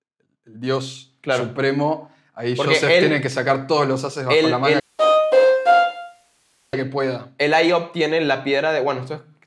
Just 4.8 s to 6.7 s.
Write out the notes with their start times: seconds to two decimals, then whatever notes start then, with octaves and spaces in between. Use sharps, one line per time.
4.99 D#5
5.32 C5
5.66 F5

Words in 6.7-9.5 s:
él- que pueda. Él ahí obtiene la piedra de... Bueno, esto es-